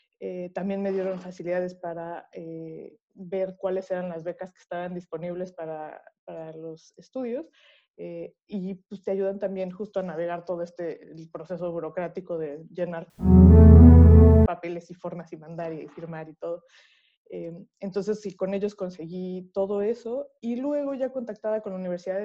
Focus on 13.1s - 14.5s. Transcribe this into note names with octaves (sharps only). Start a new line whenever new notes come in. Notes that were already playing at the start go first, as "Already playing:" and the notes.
E2 C3 F#3
A3
B3
A3